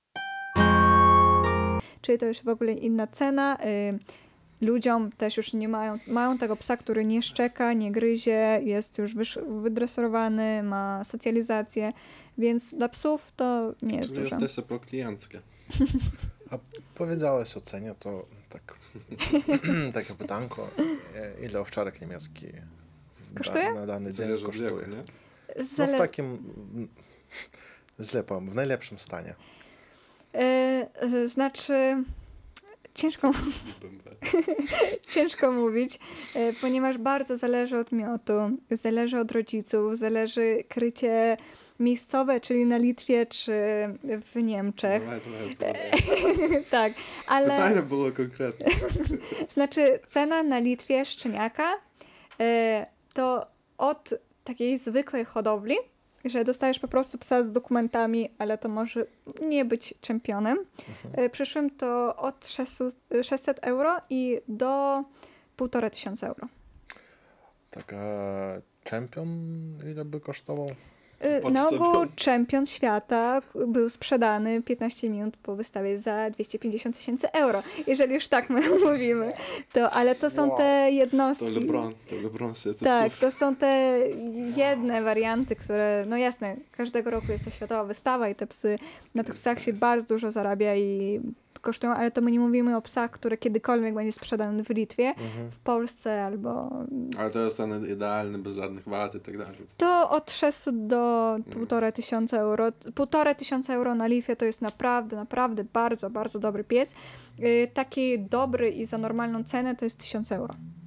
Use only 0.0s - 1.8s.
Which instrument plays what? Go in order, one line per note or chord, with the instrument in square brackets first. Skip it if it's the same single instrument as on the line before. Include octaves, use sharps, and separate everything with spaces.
[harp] G5
[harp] F2 G#3 G6 [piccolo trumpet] C#6
[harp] A#4 D6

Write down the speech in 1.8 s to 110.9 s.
czyli to już w ogóle inna cena, y, ludziom też już nie mają, mają tego psa, który nie szczeka, nie gryzie, jest już wysz, wydresorowany, ma socjalizację, więc dla psów to nie jest Czyli duże. jesteście proklienckie. A powiedziałaś o cenie, to tak, takie pytanko. E, Ile owczarek niemiecki Kosztuje? na dany dzień Zależy od wieku, kosztuje? nie? No w takim, źle powiem, w najlepszym stanie. E, e, znaczy, Ciężko, ciężko mówić, e, ponieważ bardzo zależy od miotu, zależy od rodziców, zależy krycie miejscowe, czyli na Litwie czy w Niemczech. No, tak, ale... Fajne było konkretnie. znaczy cena na Litwie szczeniaka e, to od takiej zwykłej hodowli że dostajesz po prostu psa z dokumentami, ale to może nie być czempionem. E, Przyszłym to od 600 600 euro i do 1,5 tysiąca euro. Tak, a czempion ile by kosztował? Pod Na ogół czempion świata był sprzedany 15 minut po wystawie za 250 tysięcy euro. Jeżeli już tak my mówimy. To, ale to są Wow. te To jednostki. LeBron, to LeBron się Tak, to są te jedne warianty, które, no jasne, każdego roku jest ta światowa wystawa i te psy, na tych psach się bardzo dużo zarabia i kosztują, ale to my nie mówimy o psach, które kiedykolwiek będzie sprzedane w Litwie, Mhm. w Polsce albo... Ale to jest ten idealny, bez żadnych wad i tak dalej. To od 600 do półtora tysiąca euro. Półtora tysiąca euro na Litwie to jest naprawdę, naprawdę bardzo, bardzo dobry pies. Y, Taki dobry i za normalną cenę to jest 1000 euro.